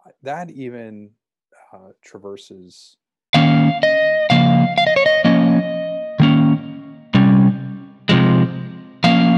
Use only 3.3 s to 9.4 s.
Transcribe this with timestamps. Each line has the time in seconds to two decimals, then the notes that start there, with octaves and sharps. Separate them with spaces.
3.34 D#3 A#3 C#4 F5
3.83 D#5
4.30 C#3 F3 A#3 F5
4.78 F5
4.87 D#5
4.96 C#5
5.06 D#5
5.25 F3 A#3 C#4 D#5
6.20 D#3 A#3 C#4
7.14 C3 G3 C#4
8.09 C3 F3 G#3
9.04 F3 A#3 C#4 F5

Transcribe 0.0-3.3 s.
that even uh, traverses